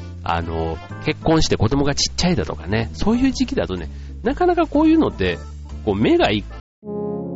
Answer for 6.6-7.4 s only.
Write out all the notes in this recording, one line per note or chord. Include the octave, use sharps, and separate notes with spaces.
F2 C#3 F3 G#3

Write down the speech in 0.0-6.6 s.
あの、結婚して子供がちっちゃいだとかね、そういう時期だとね、なかなかこういうのって、こう目がい、